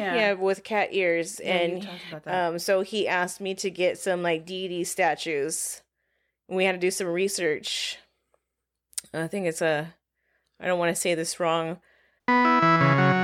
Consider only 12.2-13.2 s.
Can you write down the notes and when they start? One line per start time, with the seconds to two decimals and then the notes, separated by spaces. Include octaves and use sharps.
12.28 B3
12.45 E4
12.62 E3
12.81 C#3
12.98 F#3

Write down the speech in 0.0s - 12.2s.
Yeah. yeah, with cat ears, Yeah, and talked about that. um, so he asked me to get some like deity statues. We had to do some research. I think it's a, I don't want to say this wrong.